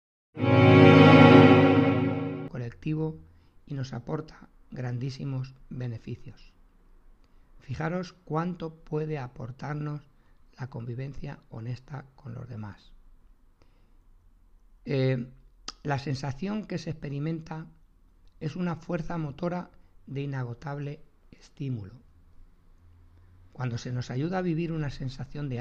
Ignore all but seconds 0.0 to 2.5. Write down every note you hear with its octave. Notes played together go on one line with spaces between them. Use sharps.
G#2 B2 D#3 C4 C#4